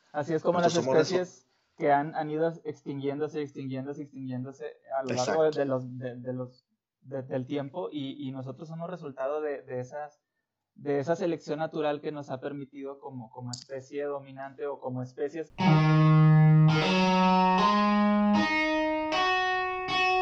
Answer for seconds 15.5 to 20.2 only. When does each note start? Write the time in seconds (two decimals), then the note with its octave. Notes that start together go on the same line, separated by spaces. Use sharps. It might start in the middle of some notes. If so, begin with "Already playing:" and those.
15.60 F#3
15.66 D#3
16.70 D#3
16.81 F#3
17.58 G#3
18.35 D#4
19.12 F#4
19.89 F#4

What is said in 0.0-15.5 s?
Así es como las especies que han, han, ido extinguiéndose, extinguiéndose, extinguiéndose a lo largo de, los, de, los, del tiempo y, y, nosotros somos resultado de, de esas de esa selección natural que nos ha permitido como, como especie dominante o como especies